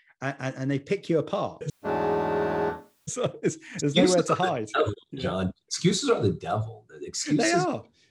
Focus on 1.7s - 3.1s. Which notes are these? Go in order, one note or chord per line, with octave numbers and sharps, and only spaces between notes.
E2 G#2 F#3 G#3 A3 D4